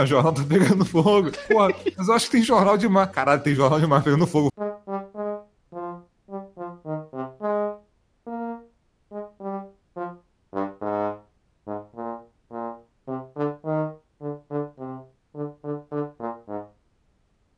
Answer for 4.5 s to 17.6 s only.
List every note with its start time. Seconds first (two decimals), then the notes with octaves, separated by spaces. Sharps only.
4.58 G#3
4.88 G3
5.15 G#3
5.73 F3
6.29 G3
6.58 F3
6.86 D#3
7.14 C3
7.42 G#3
8.27 A#3
9.12 G#3
9.40 G3
9.96 F3
10.54 G2
10.81 G#2
11.67 G#2
11.95 A#2
12.51 A#2
13.08 C3
13.36 D3
13.65 D#3
14.21 D3
14.51 D3
14.78 C3
15.35 D3
15.64 D3
15.92 D3
16.20 A#2
16.48 G#2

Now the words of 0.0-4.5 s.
O jornal tá pegando fogo. Porra, mas eu acho que tem jornal demais. Caralho, tem jornal demais pegando fogo.